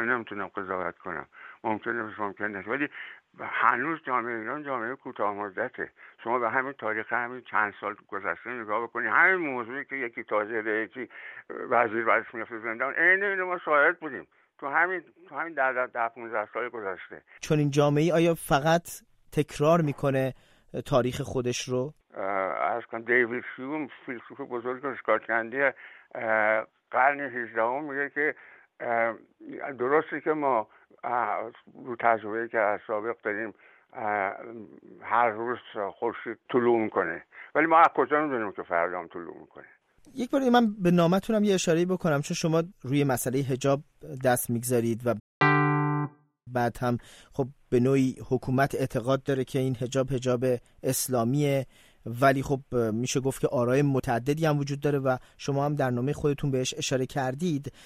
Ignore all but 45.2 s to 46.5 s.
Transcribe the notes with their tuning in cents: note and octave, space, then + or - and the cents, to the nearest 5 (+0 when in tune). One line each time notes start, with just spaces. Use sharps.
D3 +5 G4 +0